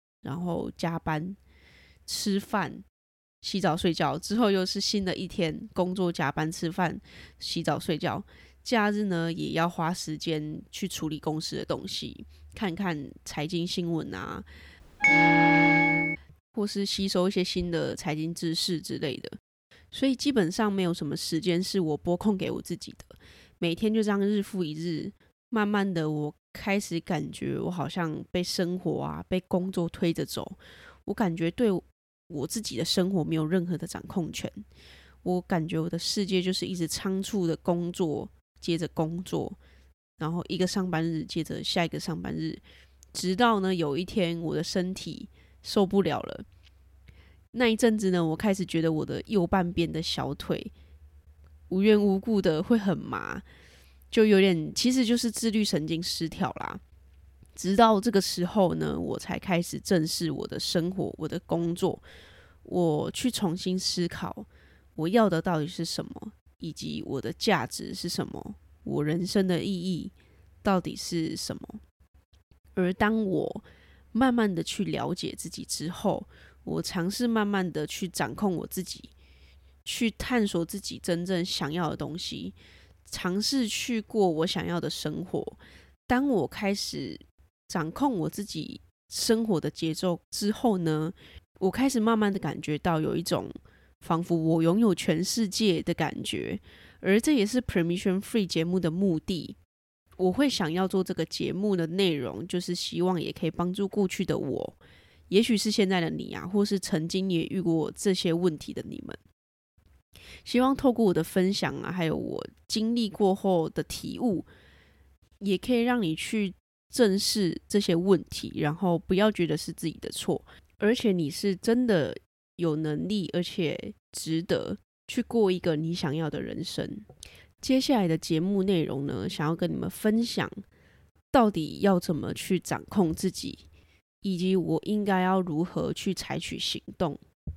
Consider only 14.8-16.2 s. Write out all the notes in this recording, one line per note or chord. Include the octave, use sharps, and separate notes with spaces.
E3 D4 G#5 C#7